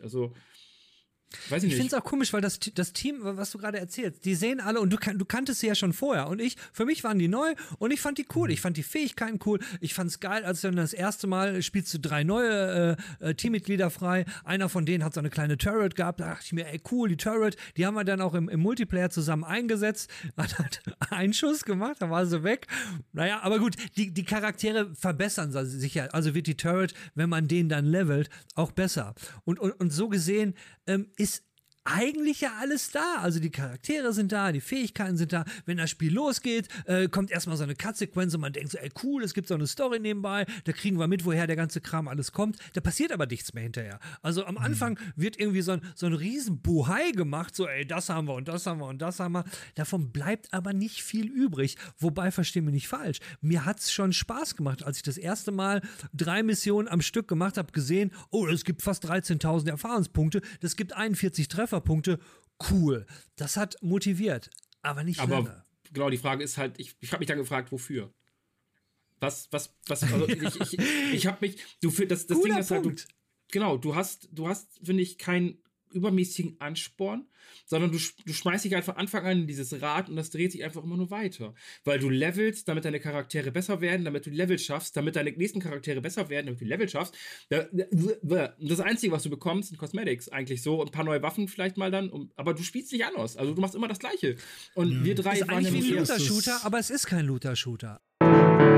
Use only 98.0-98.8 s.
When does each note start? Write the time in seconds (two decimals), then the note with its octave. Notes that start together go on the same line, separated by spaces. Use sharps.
98.21 A2 E3 F#3 A3
98.32 D3
98.40 E3
98.59 A2 D3 F#3